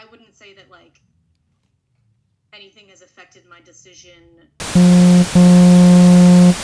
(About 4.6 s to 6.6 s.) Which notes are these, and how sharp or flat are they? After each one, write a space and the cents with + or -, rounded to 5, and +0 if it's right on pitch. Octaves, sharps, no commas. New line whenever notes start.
F3 +35
F3 +35